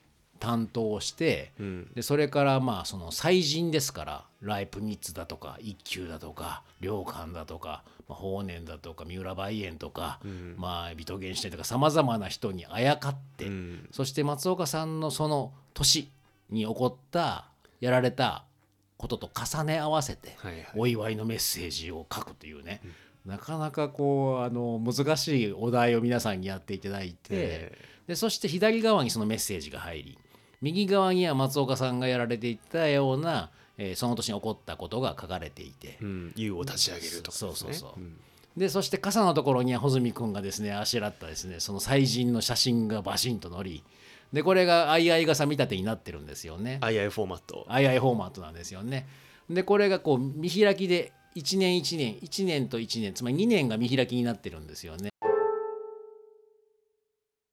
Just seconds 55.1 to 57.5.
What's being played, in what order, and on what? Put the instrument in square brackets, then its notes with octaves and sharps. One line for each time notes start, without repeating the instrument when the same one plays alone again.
[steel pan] G#4 A4 C5 G5 A5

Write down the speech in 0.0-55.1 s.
担当して、でそれからまあその祭人ですからライプニッツだとか一休だとか良寛だとか、まあ、法然だとか三浦梅園とか、まあビトゲンシュテンとかさまざまな人にあやかって、そして松岡さんのその年に起こったやられたことと重ね合わせて、お祝いのメッセージを書くというね、なかなかこうあの難しいお題を皆さんにやっていただいて、えでそして左側にそのメッセージが入り 右側には松岡さんがやられていたような、えーその年に起こったことが書かれていて、うん、U を立ち上げるとかね。そうそうそう。うん。でそして傘のところには穂積君がですねあしらったですねその祭人の写真がバシンと載りでこれが相合い傘見立てになってるんですよね。II フォーマット。相合いフォーマットなんですよね。でこれがこう見開きで1年1年1年と1年つまり2年が見開きになってるんですよね。